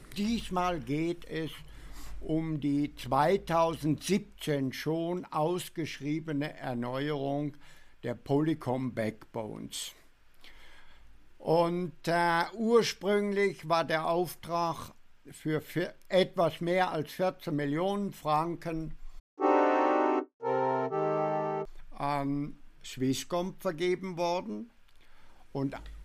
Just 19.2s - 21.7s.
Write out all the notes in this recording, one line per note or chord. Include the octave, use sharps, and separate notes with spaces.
C4 D4 D#4 F#4 G4 A4
C3 C4 A4 A#4
D#3 G#3 G4 A4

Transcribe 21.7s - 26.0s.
an Swisscom vergeben worden. Und